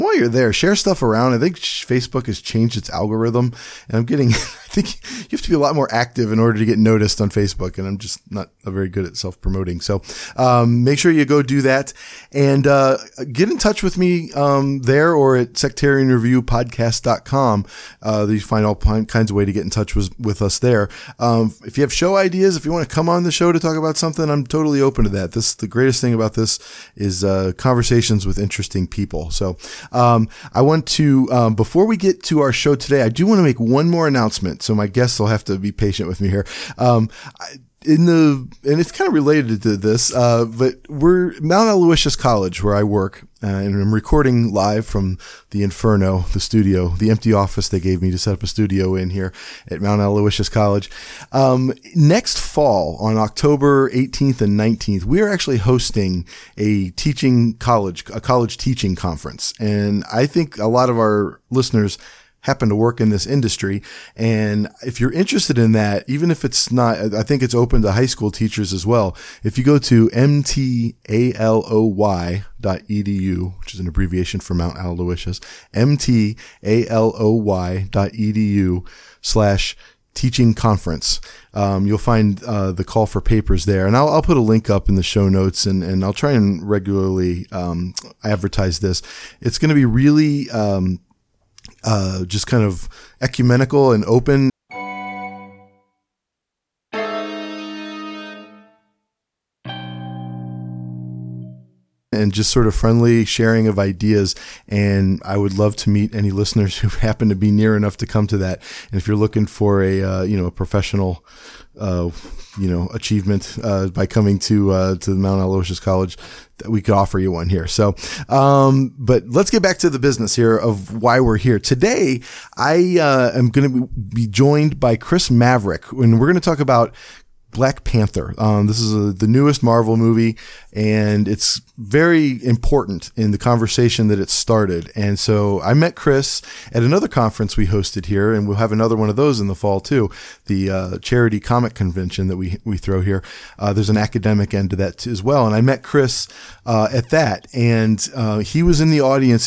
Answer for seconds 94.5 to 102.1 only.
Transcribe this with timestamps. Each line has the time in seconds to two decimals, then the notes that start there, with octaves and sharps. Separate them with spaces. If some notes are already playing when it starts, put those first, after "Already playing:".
94.71 G2 B4 F#5 C#7
96.94 G#2 D#4 A4 D#5 E5 C#6 E6 C7
99.65 B1 G5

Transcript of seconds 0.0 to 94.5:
while you're there, share stuff around. I think Facebook has changed its algorithm, and I'm getting. I think you have to be a lot more active in order to get noticed on Facebook, and I'm just not very good at self promoting. So um, make sure you go do that and uh, get in touch with me um, there or at sectarianreviewpodcast.com. Uh, you find all kinds of way to get in touch with, with us there. Um, if you have show ideas, if you want to come on the show to talk about something, I'm totally open to that. This the greatest thing about this is uh, conversations with interesting people. So um, I want to um, before we get to our show today, I do want to make one more announcement. So my guests will have to be patient with me here. Um, I, in the and it's kind of related to this, uh, but we're Mount Aloysius College where I work, uh, and I'm recording live from the Inferno, the studio, the empty office they gave me to set up a studio in here at Mount Aloysius College. Um, next fall, on October 18th and 19th, we are actually hosting a teaching college, a college teaching conference, and I think a lot of our listeners happen to work in this industry. And if you're interested in that, even if it's not, I think it's open to high school teachers as well. If you go to mtaloy.edu, which is an abbreviation for Mount Aloysius, mtaloy.edu slash teaching conference. Um, you'll find uh, the call for papers there, and I'll, I'll, put a link up in the show notes, and, and I'll try and regularly um, advertise this. It's going to be really um, uh, just kind of ecumenical and open